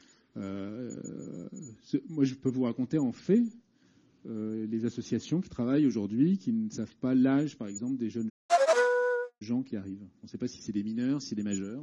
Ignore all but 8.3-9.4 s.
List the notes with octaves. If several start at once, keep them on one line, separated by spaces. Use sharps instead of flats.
F5
C#5
E5
B4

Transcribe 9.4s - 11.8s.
gens qui arrivent. On ne sait pas si c'est des mineurs, si c'est des majeurs.